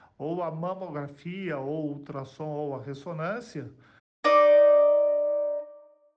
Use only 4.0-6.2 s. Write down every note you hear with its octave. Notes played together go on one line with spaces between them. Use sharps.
D#4 D5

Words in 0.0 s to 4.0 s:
ou a mamografia, ou ultrassom, ou a ressonância,